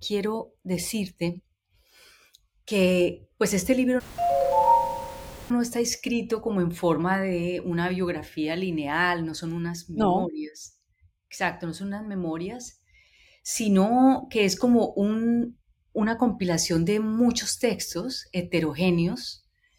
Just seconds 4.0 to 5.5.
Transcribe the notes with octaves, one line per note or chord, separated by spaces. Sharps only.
F5
C#5
C5
A5
A#5